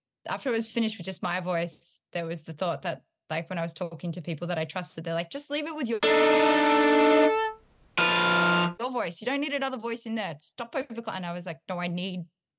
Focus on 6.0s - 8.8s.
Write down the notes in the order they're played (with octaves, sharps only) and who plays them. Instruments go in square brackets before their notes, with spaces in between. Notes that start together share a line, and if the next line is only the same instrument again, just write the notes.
[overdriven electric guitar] D4 D#4 [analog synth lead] A4
[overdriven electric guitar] F3 B4 [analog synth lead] F6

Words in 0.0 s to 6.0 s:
after it was finished with just my voice there was the thought that like when I was talking to people that I trusted, they're like, just leave it with your